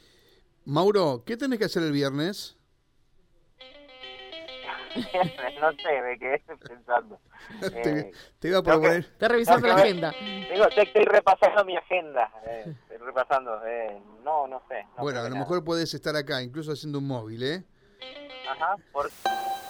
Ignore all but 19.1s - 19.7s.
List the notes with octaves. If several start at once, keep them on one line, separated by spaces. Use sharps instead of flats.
G5